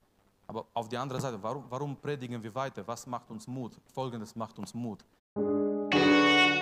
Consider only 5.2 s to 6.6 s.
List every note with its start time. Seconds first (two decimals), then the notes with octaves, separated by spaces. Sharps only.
5.36 G#3 D4 G#4
5.92 D3 F#3 D4 F#4 G#4 B4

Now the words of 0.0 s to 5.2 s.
Aber auf der anderen Seite, warum, warum predigen wir weiter? Was macht uns Mut? Folgendes macht uns Mut.